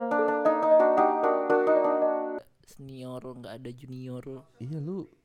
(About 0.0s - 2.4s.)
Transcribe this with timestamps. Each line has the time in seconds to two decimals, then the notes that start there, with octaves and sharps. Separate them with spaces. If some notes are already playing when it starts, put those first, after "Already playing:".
Already playing: A#3 C5
0.11 D4
0.19 A4
0.28 D4
0.45 D#4 D#5
0.62 D#4
0.71 D#5
0.79 D4 F#4
0.97 D#4 G4 F#5
1.23 D4 F#4 A#4
1.50 D4 F#4 A#4
1.67 D#4
1.76 D5
1.84 D4
2.02 D#5